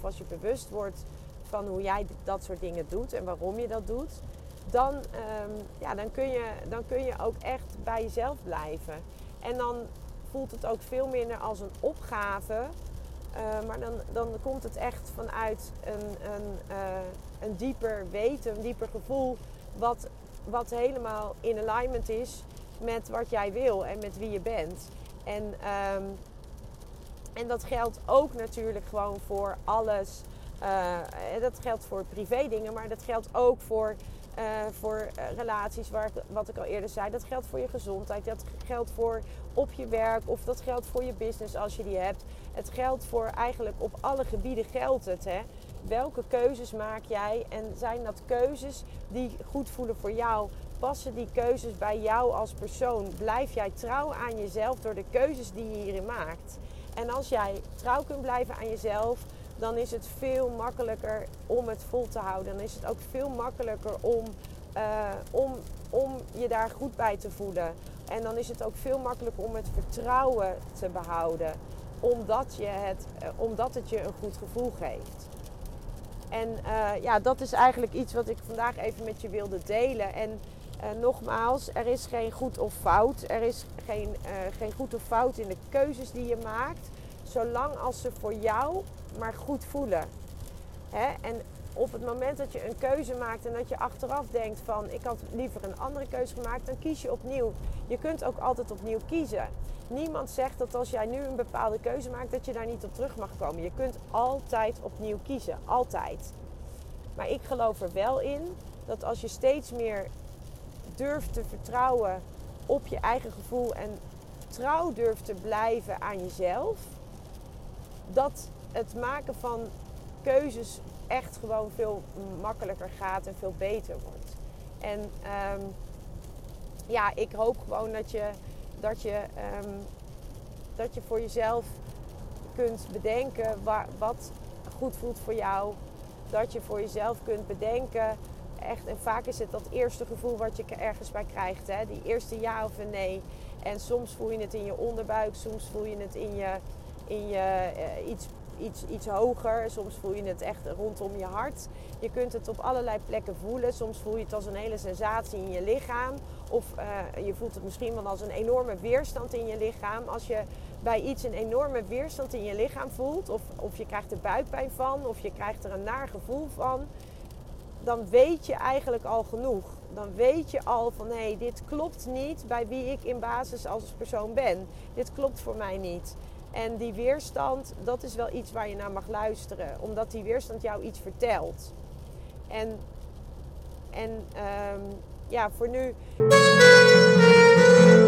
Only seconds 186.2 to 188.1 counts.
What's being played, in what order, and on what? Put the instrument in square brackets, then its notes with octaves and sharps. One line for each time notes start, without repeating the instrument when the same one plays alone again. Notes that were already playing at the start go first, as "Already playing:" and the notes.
Already playing: [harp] C3 A3
[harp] F3 [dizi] C#5
[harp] A3
[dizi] B4
[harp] A3
[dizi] B4
[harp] F3
[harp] F3 [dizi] A#4 B4
[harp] F3
[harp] F3 [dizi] B4
[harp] A3